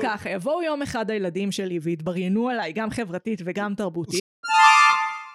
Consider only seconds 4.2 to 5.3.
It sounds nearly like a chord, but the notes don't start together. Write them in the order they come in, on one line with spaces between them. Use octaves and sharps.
F6 A5 D#6 C6 D6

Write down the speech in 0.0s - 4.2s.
ככה, יבואו יום אחד הילדים שלי ויתבריינו עליי, גם חברתית וגם תרבותית.